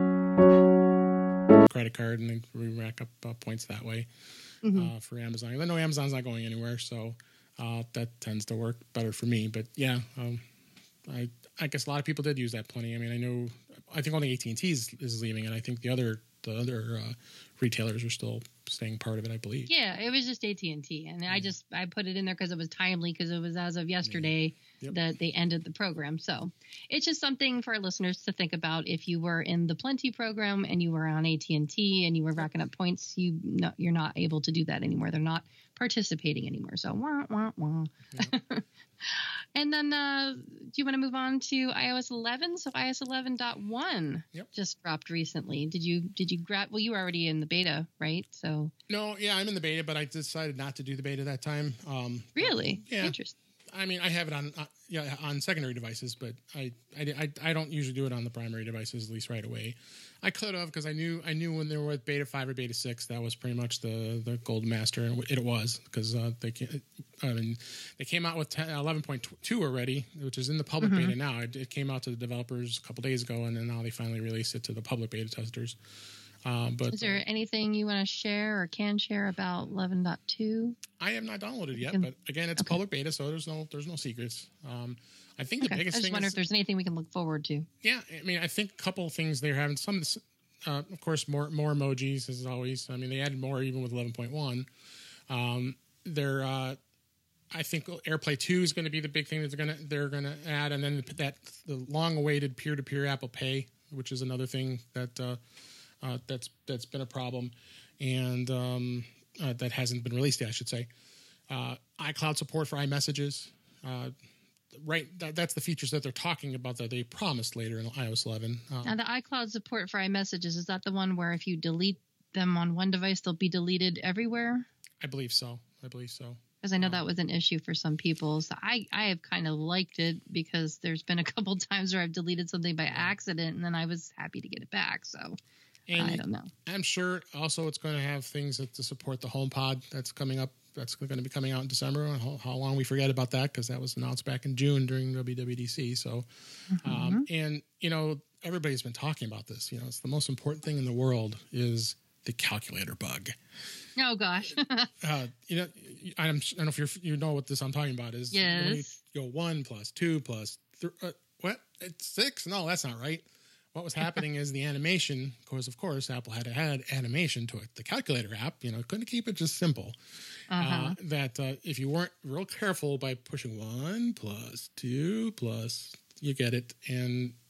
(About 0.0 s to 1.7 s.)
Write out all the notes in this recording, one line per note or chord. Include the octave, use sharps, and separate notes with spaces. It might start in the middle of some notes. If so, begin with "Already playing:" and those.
Already playing: F#3 C#4
F#3 C#4 F#4 C#5
A2 G#3 C#4 E4 A4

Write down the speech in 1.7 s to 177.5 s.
credit card and we rack up uh, points that way mm-hmm. uh, for Amazon. I know Amazon's not going anywhere, so uh, that tends to work better for me. But yeah, um, I I guess a lot of people did use that Plenti. I mean, I know I think only AT and T is, is leaving, and I think the other the other uh, retailers are still staying part of it, I believe. Yeah, it was just AT and T, and I just I put it in there because it was timely because it was as of yesterday. Yep. that they ended the program. So it's just something for our listeners to think about. If you were in the Plenti program and you were on AT and T and you were racking up points, you no, you're not able to do that anymore. They're not participating anymore. So wah wah wah. and then, uh, do you want to move on to iOS 11? So iOS 11.1 Yep. just dropped recently. Did you did you grab? Well, you were already in the beta, right? So No, yeah, I'm in the beta, but I decided not to do the beta that time. Um, really, Yeah. interesting. I mean, I have it on uh, yeah on secondary devices, but I, I I I don't usually do it on the primary devices at least right away. I could have because I knew I knew when they were with beta five or beta six that was pretty much the the gold master, and it was because uh, they I mean they came out with 10, 11.2 already, which is in the public beta now. It, it came out to the developers a couple days ago, and then now they finally released it to the public beta testers. Um, but Is there anything you want to share or can share about 11.2? I have not downloaded yet, can- but again, it's public beta, so there's no there's no secrets. Um, I think the Okay. I just wonder is, if there's anything we can look forward to. yeah, I mean, I think a couple of things they're having some, uh, of course, more more emojis as always. I mean, they added more even with 11.1. Um, they're, uh, I think AirPlay 2 is going to be the big thing that they're going to they're going to add, and then that the long awaited peer to peer Apple Pay, which is another thing that uh, uh, that's that's been a problem, and um, uh, that hasn't been released yet, I should say. Uh, iCloud support for iMessages. Uh, right, that, that's the features that they're talking about that they promised later in iOS 11. Uh, Now, the iCloud support for iMessages, is that the one where if you delete them on one device, they'll be deleted everywhere? I believe so. I believe so. Because I know that was an issue for some people. So I, I have kind of liked it because there's been a couple times where I've deleted something by accident and then I was happy to get it back. So And I don't know. I'm sure also it's going to have things that to support the HomePod that's coming up. That's going to be coming out in December. How, how long we forget about that because that was announced back in June during WWDC. So, um, and you know everybody's been talking about this. You know, it's the most important thing in the world is the calculator bug. Oh, gosh. Uh, you know, I'm, I don't know if you're, you know what this I'm talking about is. when you Yes. go one plus two three. uh, what? It's six? No, that's not right. What was happening is the animation, because of course Apple had to add animation to it. The calculator app, you know, couldn't keep it just simple. uh that uh, if you weren't real careful by pushing one plus two plus, you get it, and